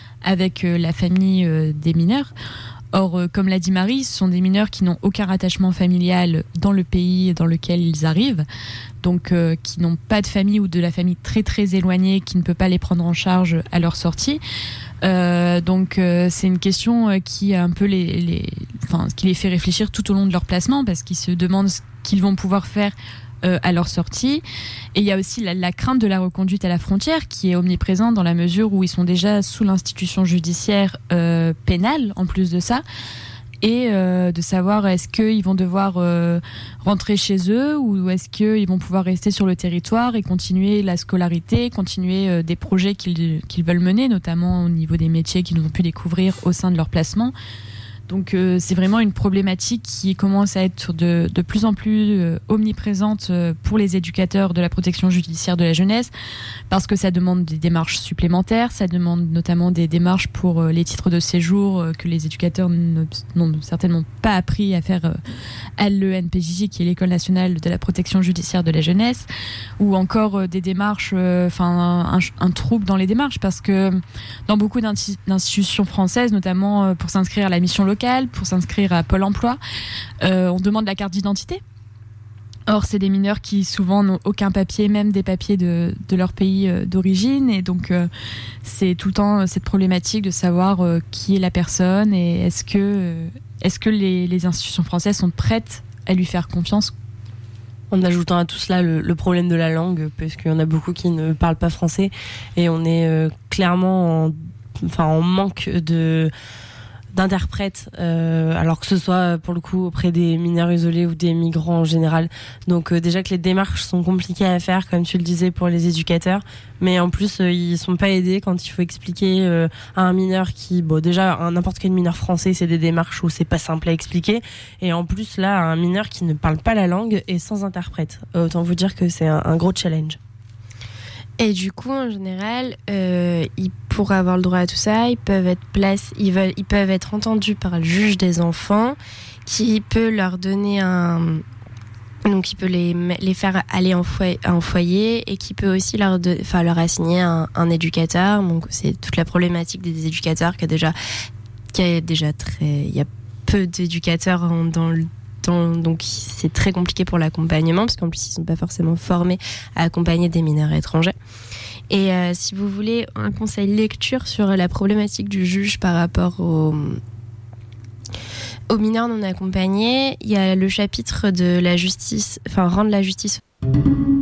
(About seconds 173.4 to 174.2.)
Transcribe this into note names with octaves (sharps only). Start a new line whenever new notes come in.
C3
D4
C#4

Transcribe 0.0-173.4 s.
avec la famille des mineurs. Or, euh, comme l'a dit Marie, ce sont des mineurs qui n'ont aucun rattachement familial dans le pays dans lequel ils arrivent, donc euh, qui n'ont pas de famille ou de la famille très très éloignée qui ne peut pas les prendre en charge à leur sortie. Euh, donc c'est une question qui un peu les, les, enfin, qui les fait réfléchir tout au long de leur placement parce qu'ils se demandent ce qu'ils vont pouvoir faire euh, à leur sortie. Et il y a aussi la, crainte de la reconduite à la frontière qui est omniprésente dans la mesure où ils sont déjà sous l'institution judiciaire euh, pénale en plus de ça. Et euh, de savoir est-ce qu'ils vont devoir rentrer chez eux ou est-ce qu'ils vont pouvoir rester sur le territoire et continuer la scolarité, continuer des projets qu'ils veulent mener, notamment au niveau des métiers qu'ils vont pu découvrir au sein de leur placement. Donc euh, c'est vraiment une problématique qui commence à être de, de plus en plus euh, omniprésente euh, pour les éducateurs de la protection judiciaire de la jeunesse, parce que ça demande des démarches supplémentaires, ça demande notamment des démarches pour les titres de séjour que les éducateurs n'ont certainement pas appris à faire à l'ENPJJ, qui est l'École nationale de la protection judiciaire de la jeunesse, ou encore des démarches, enfin un, un, trouble dans les démarches, parce que dans beaucoup d'institutions françaises, notamment pour s'inscrire à la mission locale, pour s'inscrire à Pôle emploi. Euh, on demande la carte d'identité. Or, c'est des mineurs qui souvent n'ont aucun papier, même des papiers de, leur pays euh, d'origine. Et donc, euh, c'est tout le temps cette problématique de savoir qui est la personne et est-ce que, est que les, institutions françaises sont prêtes à lui faire confiance? En ajoutant à tout cela le, problème de la langue, parce qu'il y en a beaucoup qui ne parlent pas français et on est clairement enfin, en manque de d'interprètes, euh, alors que ce soit pour le coup auprès des mineurs isolés ou des migrants en général. Donc euh, déjà que les démarches sont compliquées à faire, comme tu le disais pour les éducateurs, mais en plus euh, ils sont pas aidés quand il faut expliquer euh, à un mineur qui, bon déjà n'importe quel mineur français, c'est des démarches où c'est pas simple à expliquer, et en plus là un mineur qui ne parle pas la langue et sans interprète. Autant vous dire que c'est un gros challenge. Et du coup, en général, euh, ils, pour avoir le droit à tout ça, ils peuvent être place, ils, veulent, ils peuvent être entendus par le juge des enfants, qui peut leur donner un, donc il peut les, les faire aller en foyer, en foyer et qui peut aussi leur, de, enfin, leur assigner un, un éducateur. Donc c'est toute la problématique des éducateurs qui a déjà, qui a déjà très, il y a peu d'éducateurs dans le donc c'est très compliqué pour l'accompagnement parce qu'en plus ils sont pas forcément formés à accompagner des mineurs étrangers. Et euh, si vous voulez un conseil lecture sur la problématique du juge par rapport aux mineurs non accompagnés, il y a le chapitre de la justice, enfin rendre la justice